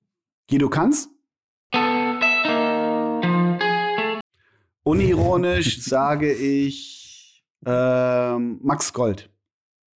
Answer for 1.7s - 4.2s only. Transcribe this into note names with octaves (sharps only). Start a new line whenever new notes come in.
B3 A4
E5
A#3 D#4
F3
G#4
A3